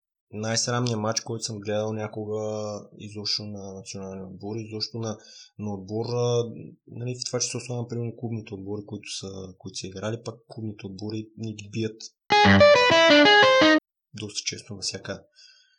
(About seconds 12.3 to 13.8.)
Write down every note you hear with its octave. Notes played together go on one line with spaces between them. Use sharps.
G#4
G2
D5
B4
E4
D4
G#4
C5
D#4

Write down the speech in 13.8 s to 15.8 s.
доста често навсякъде.